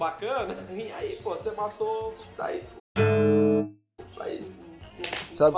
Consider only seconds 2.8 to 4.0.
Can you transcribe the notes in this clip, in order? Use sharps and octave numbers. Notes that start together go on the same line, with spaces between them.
G#2 D3 A3